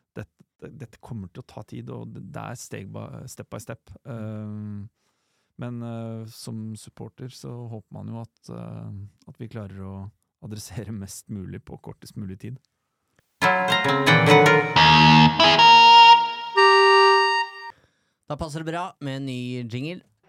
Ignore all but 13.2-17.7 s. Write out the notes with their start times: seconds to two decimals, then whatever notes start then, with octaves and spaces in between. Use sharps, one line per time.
13.42 F#3 E4 F4
13.68 C5 F5 A#5
13.84 C#3 C4
14.06 A#2 D#3 E3 D5 F#5 G5
14.26 D3 D#3 F#3 B4 F#5
14.46 F4 A#4
14.76 D#2
15.40 E4 G#4
15.59 A#4
16.57 G4 A#5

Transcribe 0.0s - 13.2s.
dette, dette kommer til å ta tid, og det er steg by, step by step. Um, men uh, som supporter så håper man jo at, uh, at vi klarer å adressere mest mulig på kortest mulig tid.